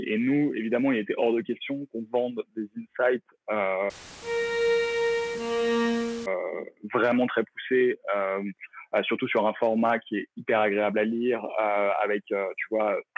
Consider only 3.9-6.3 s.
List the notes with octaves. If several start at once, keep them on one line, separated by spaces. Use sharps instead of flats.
A#4
A#3